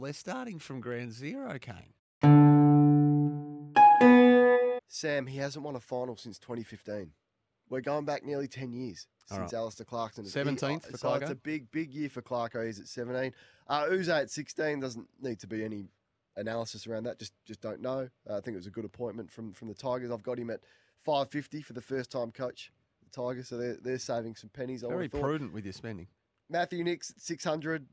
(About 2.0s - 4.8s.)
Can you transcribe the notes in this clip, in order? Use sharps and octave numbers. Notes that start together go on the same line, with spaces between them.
D3
G#5
B3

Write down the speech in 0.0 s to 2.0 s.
They're starting from ground zero, Kane.